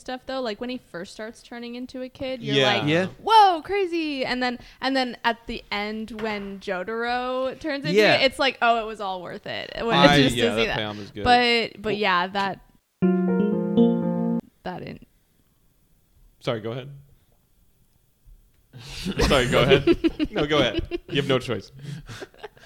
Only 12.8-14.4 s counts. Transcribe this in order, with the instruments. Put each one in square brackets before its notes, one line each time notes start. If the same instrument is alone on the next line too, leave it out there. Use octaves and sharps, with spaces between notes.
[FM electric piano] F#3 [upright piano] F4
[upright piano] A#4
[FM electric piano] G#3
[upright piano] F3
[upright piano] F3 [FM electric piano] A#3
[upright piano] F3